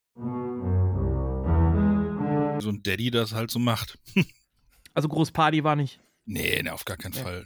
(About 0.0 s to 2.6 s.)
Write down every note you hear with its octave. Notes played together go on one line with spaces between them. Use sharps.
B2
F#2
C2
E2
G#3
D3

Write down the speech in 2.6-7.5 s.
so ein Daddy das halt so macht. also Großparty war nicht. Nee, nee, auf gar keinen ja. Fall.